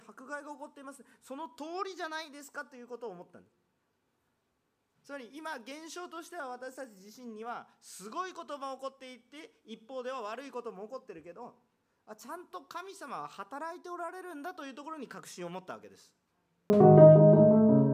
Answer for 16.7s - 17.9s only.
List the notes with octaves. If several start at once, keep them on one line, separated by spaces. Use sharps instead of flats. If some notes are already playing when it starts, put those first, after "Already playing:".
Already playing: G#3
D#3 F#4
D#3 D#4
G#3 D#4
A3 D#4
A3
C#3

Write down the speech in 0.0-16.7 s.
迫害が起こっています。その通りじゃないですかということを思ったんですつまり今現象としては私たち自身にはすごいことも起こっていて一方では悪いことも起こってるけどあちゃんと神様は働いておられるんだというところに確信を持ったわけです。